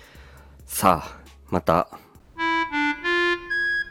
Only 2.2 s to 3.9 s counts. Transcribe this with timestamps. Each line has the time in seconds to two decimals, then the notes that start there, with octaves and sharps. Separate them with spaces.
2.38 E4
2.71 D4
3.03 F4
3.50 G#6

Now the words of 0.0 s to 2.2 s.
さあまた